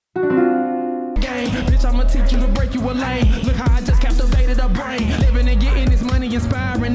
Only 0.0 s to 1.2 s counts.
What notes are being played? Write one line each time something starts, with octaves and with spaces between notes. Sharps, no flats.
F#4
D4
C4
F4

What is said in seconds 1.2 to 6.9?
game. Bitch, I'ma teach you to break you a lane. Look how I just captivated a brain. Living and getting this money, inspiring